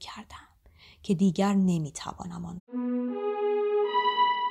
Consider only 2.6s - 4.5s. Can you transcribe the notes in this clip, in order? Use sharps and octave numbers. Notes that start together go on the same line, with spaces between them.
B3
G#4
B5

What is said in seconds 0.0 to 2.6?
کردم که دیگر نمی توانم آن